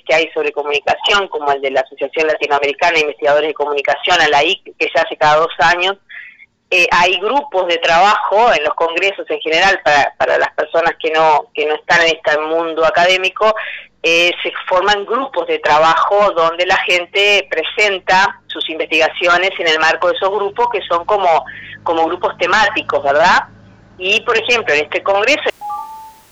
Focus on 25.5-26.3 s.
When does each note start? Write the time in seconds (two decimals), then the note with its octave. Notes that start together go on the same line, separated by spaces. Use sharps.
25.61 G#5
25.70 D6
25.78 A5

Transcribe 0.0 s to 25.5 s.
que hay sobre comunicación, como el de la Asociación Latinoamericana de Investigadores de Comunicación, a la IC, que se hace cada dos años, eh, hay grupos de trabajo en los congresos en general para, para las personas que no, que no están en este mundo académico, eh, se forman grupos de trabajo donde la gente presenta sus investigaciones en el marco de esos grupos que son como, como grupos temáticos, ¿verdad? Y, por ejemplo, en este congreso